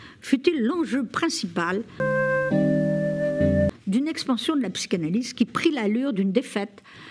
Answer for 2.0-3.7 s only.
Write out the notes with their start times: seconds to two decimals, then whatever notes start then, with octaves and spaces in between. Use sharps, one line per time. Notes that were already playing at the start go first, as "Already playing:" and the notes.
Already playing: D3 G#3 D#4 C5
2.51 D#3 G3 C4 D#4 G4 D5
3.40 F2 D3 G3 C4